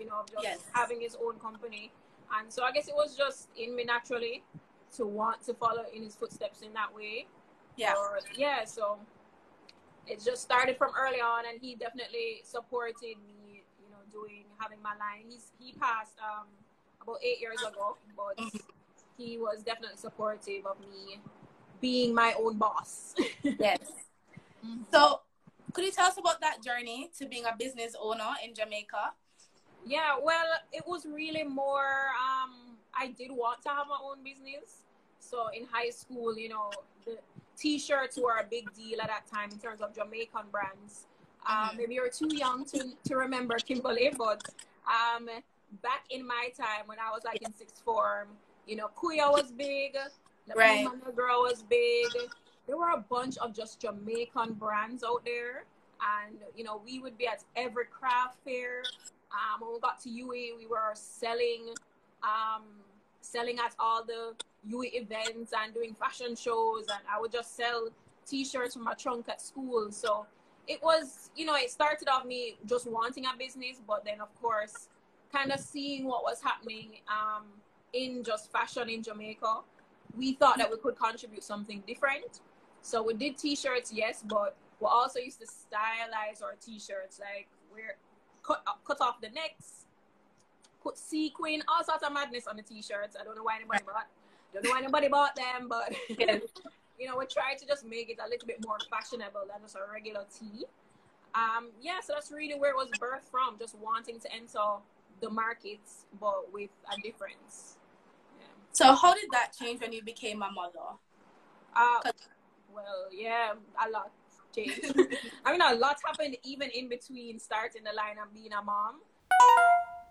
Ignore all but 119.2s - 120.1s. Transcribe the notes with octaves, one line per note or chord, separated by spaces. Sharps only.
F#5
B4
A#5
F5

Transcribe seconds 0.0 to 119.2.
You know, of just yes. having his own company, and so I guess it was just in me naturally to want to follow in his footsteps in that way. Yeah. Or, yeah. So it just started from early on, and he definitely supported me. You know, doing having my line. He's he passed um about eight years ago, but mm-hmm. he was definitely supportive of me being my own boss. yes. Mm-hmm. So, could you tell us about that journey to being a business owner in Jamaica? Yeah, well, it was really more. Um, I did want to have my own business. So in high school, you know, the t-shirts were a big deal at that time in terms of Jamaican brands. Um, mm-hmm. maybe you're too young to, to remember Kimberly, but um, back in my time when I was like in sixth form, you know, Cooyah was big, the right. Girl was big. There were a bunch of just Jamaican brands out there. And, you know, we would be at every craft fair. Um, when we got to UWI, we were selling um, selling at all the UWI events and doing fashion shows, and I would just sell T-shirts from my trunk at school. So it was, you know, it started off me just wanting a business, but then of course, kind of seeing what was happening um, in just fashion in Jamaica, we thought that we could contribute something different. So we did T-shirts, yes, but we also used to stylize our T-shirts, like we're cut cut off the necks, put sequin, all sorts of madness on the T-shirts. I don't know why anybody bought, don't know why anybody bought them, but you know, we try to just make it a little bit more fashionable than just a regular tee. Um, yeah, so that's really where it was birthed from, just wanting to enter the markets, but with a difference. Yeah. So, how did that change when you became a mother? Uh, well, yeah, a lot changed. I mean, a lot happened even in between starting the line and being a mom.